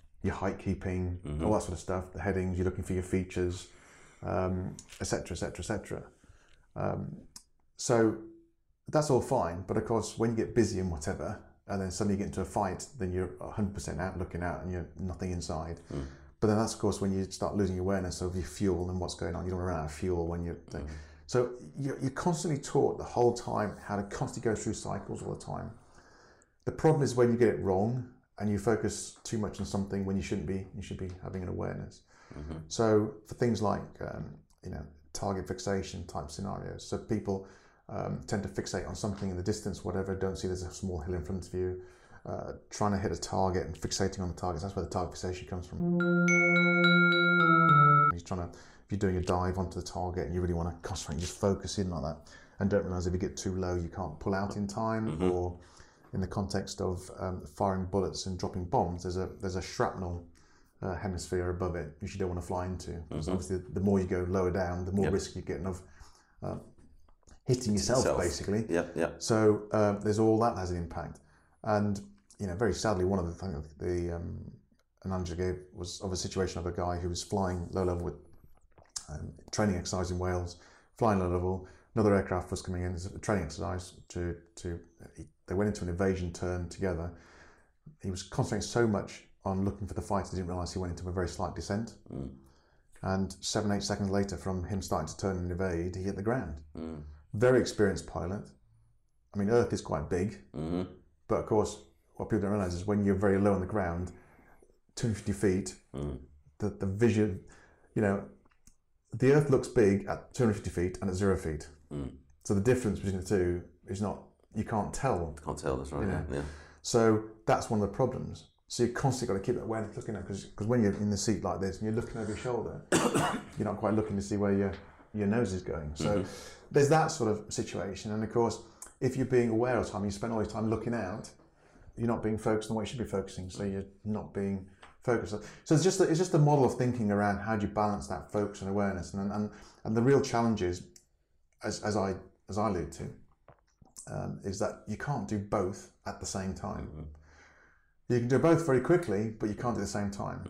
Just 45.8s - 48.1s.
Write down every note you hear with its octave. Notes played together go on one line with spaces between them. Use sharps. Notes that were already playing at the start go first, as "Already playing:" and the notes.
Already playing: F3
F6
C#7
F6
F6
F6
E3 E6
D3 E6